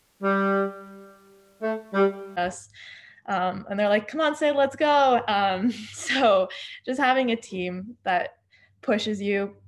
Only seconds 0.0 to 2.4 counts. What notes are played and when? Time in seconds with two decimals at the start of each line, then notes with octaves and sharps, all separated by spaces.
0.22 G3
1.63 A3
1.94 G3